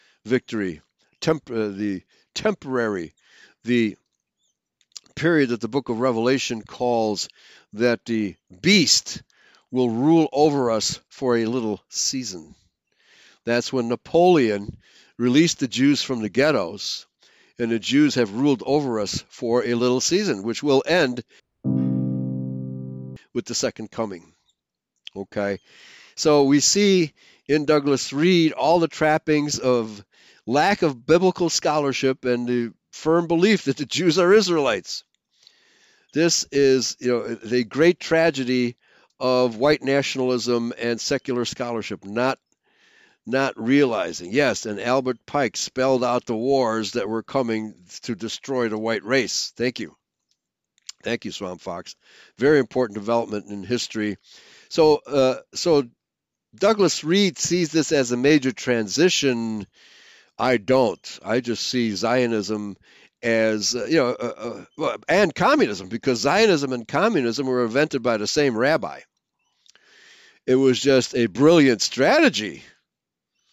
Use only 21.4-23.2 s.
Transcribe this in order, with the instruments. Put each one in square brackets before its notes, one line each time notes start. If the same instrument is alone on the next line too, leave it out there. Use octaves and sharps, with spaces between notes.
[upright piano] C3 D#3 G3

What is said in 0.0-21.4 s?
victory, temp- uh, the temporary, the period that the book of Revelation calls that the beast will rule over us for a little season. That's when Napoleon released the Jews from the ghettos, and the Jews have ruled over us for a little season, which will end